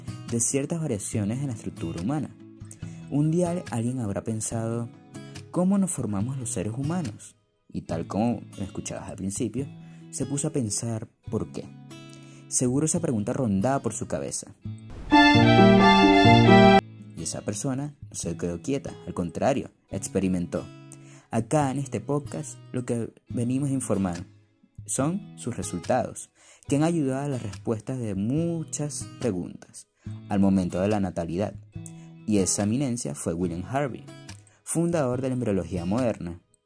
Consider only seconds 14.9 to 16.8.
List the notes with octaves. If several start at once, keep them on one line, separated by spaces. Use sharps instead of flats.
D4 F5 A5
A#2
E5 G5
G3
G4 F5 A5
D4
F5 A5
A#2
G3 E5 G5